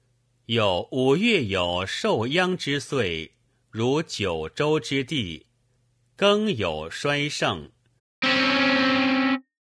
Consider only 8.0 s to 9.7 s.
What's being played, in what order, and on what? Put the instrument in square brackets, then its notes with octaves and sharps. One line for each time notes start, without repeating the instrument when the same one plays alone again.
[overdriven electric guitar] C4 C#4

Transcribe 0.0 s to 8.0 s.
有五月有受殃之岁。如九州之地，更有衰盛，